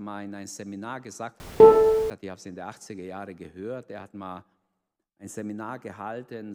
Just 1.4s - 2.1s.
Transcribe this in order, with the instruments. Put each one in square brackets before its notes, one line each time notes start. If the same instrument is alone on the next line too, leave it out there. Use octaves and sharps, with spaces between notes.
[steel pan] A4